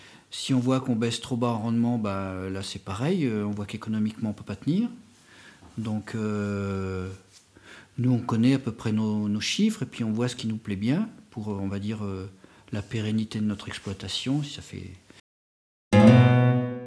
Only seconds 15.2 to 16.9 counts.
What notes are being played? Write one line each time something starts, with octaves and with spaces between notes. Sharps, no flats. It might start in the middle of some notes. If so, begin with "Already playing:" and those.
G#2
A2
B2